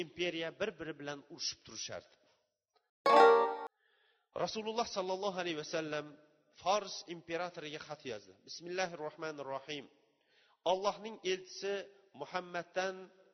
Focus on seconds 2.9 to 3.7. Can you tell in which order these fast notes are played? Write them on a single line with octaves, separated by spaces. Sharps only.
C#5 A#3 D4 G4 A#4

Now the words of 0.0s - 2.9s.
imperiya bir biri bilan urushib turishardi.